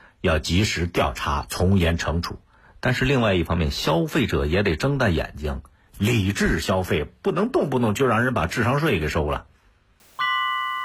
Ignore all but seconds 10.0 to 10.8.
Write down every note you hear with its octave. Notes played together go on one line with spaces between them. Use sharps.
C6 D6 F#6 B6 F#7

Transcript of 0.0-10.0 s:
要及时调查，从严惩处。但是另外一方面，消费者也得睁大眼睛，理智消费，不能动不动就让人把智商税给收了。